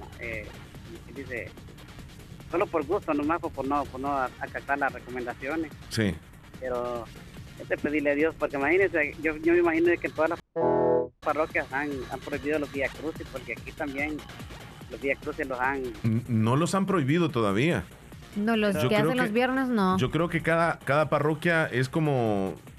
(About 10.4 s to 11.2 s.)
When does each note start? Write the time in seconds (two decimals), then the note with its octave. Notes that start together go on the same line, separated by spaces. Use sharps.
10.57 E3
10.60 B2
10.63 E2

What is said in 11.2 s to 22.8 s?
parroquias han, han prohibido los Vía Crucis porque aquí también los Vía Crucis los han No los han prohibido todavía. No, los Yo que hacen los viernes no. Yo creo que cada, cada parroquia es como